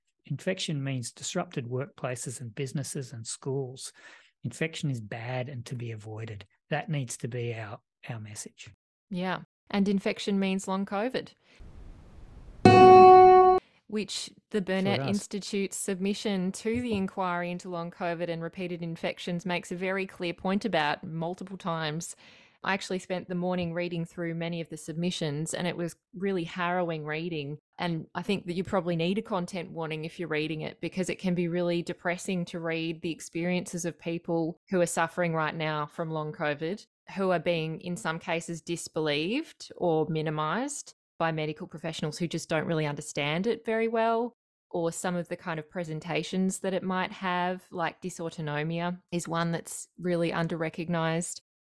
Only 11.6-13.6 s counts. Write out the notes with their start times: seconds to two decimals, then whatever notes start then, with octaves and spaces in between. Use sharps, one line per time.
12.65 F#4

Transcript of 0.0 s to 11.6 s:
Infection means disrupted workplaces and businesses and schools. Infection is bad and to be avoided. That needs to be our, our message. Yeah. And infection means long COVID,